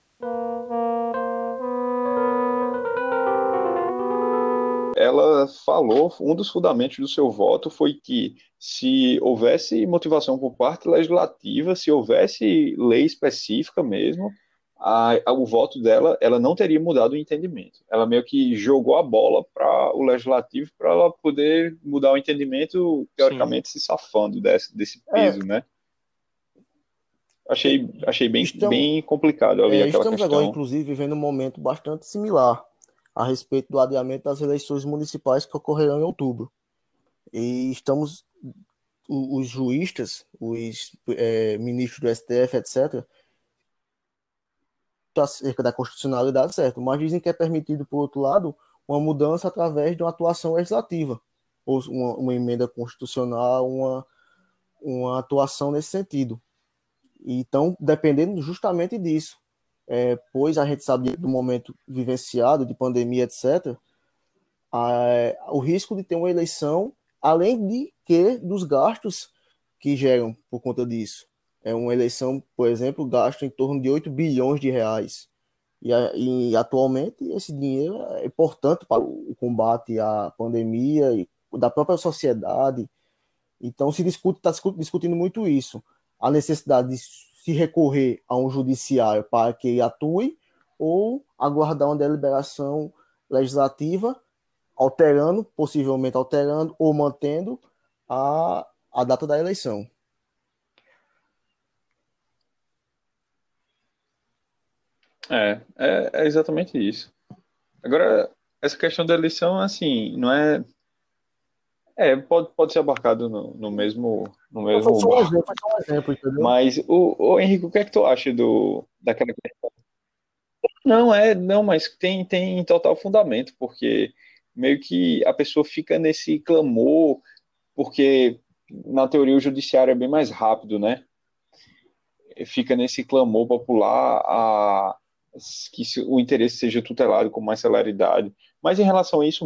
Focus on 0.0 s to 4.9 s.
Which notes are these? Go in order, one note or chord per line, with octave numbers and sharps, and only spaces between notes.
A#3 B4
A#3
A#3 C5
B3
C#5
A#4
B4
C5
B4
A#4
C4 B4
A#4
G4
F#4
F4
F4
B3 F#4
G4
G#4
A4
A4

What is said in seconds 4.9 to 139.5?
ela falou, um dos fundamentos do seu voto foi que se houvesse motivação por parte legislativa, se houvesse lei específica mesmo, a, a, o voto dela, ela não teria mudado o entendimento. Ela meio que jogou a bola para o legislativo para ela poder mudar o entendimento, teoricamente Sim. se safando desse, desse é. peso, é. né? Achei, achei bem, estamos, bem complicado ali é, Estamos questão. agora, inclusive, vivendo um momento bastante similar a respeito do adiamento das eleições municipais que ocorrerão em outubro. E estamos, os juízes, os é, ministros do STF, etc., acerca da constitucionalidade, certo, mas dizem que é permitido, por outro lado, uma mudança através de uma atuação legislativa, ou uma, uma emenda constitucional, uma, uma atuação nesse sentido. Então, dependendo justamente disso, é, pois a gente sabe do momento vivenciado, de pandemia, etc., a, o risco de ter uma eleição, além de que dos gastos que geram por conta disso. É uma eleição, por exemplo, gasta em torno de 8 bilhões de reais. E, e atualmente esse dinheiro é importante para o combate à pandemia e da própria sociedade. Então se discute, está discutindo muito isso. A necessidade de se recorrer a um judiciário para que atue ou aguardar uma deliberação legislativa alterando, possivelmente alterando ou mantendo a, a data da eleição. É, é, é, exatamente isso. Agora, essa questão da eleição, assim, não é. É, pode, pode ser abarcado no, no mesmo. No mesmo só um exemplo, só um exemplo, entendeu? Mas, o, o Henrique, o que é que tu acha do, daquela questão? Não, é, não, mas tem, tem total fundamento, porque meio que a pessoa fica nesse clamor, porque na teoria o judiciário é bem mais rápido, né? Fica nesse clamor popular a, que o interesse seja tutelado com mais celeridade. Mas em relação a isso